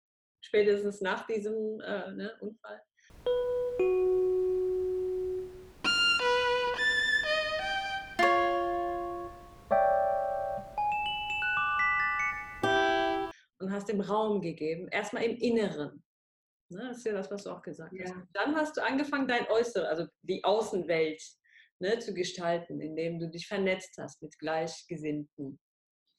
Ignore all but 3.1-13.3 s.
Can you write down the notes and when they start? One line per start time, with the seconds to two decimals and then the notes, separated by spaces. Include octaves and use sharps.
3.26 B4
3.80 F#4
5.84 F6
6.23 B4
6.77 A6
7.26 D#5
7.62 G5
8.19 F4 C#5
9.71 C#5 D5 E5 G5
10.78 G#5
10.92 E7
11.06 F#7
11.30 E7
11.42 F#6
11.57 D6
11.79 B6
12.00 A6
12.19 C#7
12.63 E4 G4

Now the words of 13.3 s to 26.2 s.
und hast dem Raum gegeben, erstmal im Inneren. Ne, das ist ja das, was du auch gesagt ja. hast. Dann hast du angefangen, dein Äußere, also die Außenwelt ne, zu gestalten, indem du dich vernetzt hast mit Gleichgesinnten.